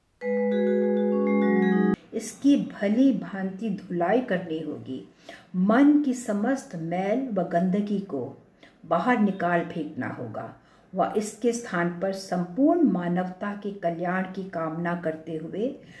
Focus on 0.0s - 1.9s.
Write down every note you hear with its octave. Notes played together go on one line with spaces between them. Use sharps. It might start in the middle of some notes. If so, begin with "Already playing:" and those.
G#3 B4
G#3
F#4 G#4
F#4
G#3
F#4
C#4
G#3
F#3 F#4
F#3
G#4
D#4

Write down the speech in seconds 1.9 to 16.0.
इसकी भली भांति धुलाई करनी होगी। मन की समस्त मैल व गंदगी को बाहर निकाल फेंकना होगा व इसके स्थान पर संपूर्ण मानवता के कल्याण की कामना करते हुए